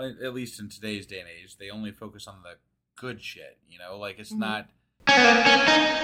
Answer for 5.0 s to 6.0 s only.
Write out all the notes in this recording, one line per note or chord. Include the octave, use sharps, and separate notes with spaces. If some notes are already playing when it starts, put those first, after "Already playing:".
C#4
B3
A#3
C#4
D#4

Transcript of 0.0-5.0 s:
At least in today's day and age, they only focus on the good shit. You know, like it's Mhm. not.